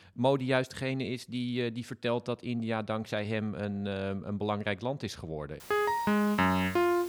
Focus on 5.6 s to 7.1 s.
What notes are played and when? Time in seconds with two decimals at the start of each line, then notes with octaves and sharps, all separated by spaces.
5.70 G#4
5.87 A#5
6.07 G#3
6.38 F#2
6.75 F4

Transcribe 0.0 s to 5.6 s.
Modi juist degene is die, uh, die vertelt dat India dankzij hem een, een belangrijk land is geworden.